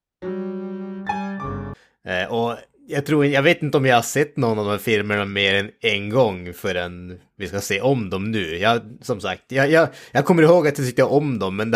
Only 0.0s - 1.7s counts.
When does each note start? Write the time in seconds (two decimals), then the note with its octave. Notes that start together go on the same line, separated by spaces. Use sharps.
0.22 F#3 G3
1.07 G3 G#5 A6
1.40 G1 C#3 D6